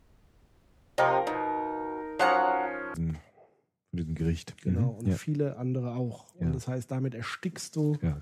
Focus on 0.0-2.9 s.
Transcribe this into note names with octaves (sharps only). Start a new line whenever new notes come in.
C3 F3 D#4 A#4
B2 D#4
F3 F#3 C#4 F#5 A#5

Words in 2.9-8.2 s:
diesem, vor diesem Gericht. genau, Mhm. und ja. viele andere auch. Ja. Und das heißt, damit erstickst du.